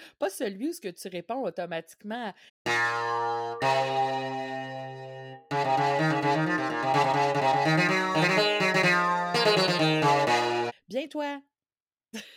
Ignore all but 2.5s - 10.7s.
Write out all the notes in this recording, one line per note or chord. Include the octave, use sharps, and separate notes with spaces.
A#2
C3
C#3
C3
C#3
D#3
C#3
C#3
D#3
F3
C3
A#2
C3
C#3
C3
C#3
C#3
C3
C#3
D#3
F3
F#3
D#3
F3
F#3
G#3
F#3
F#3
F3
A#3
G#3
F#3
F3
D#3
C#3
A#2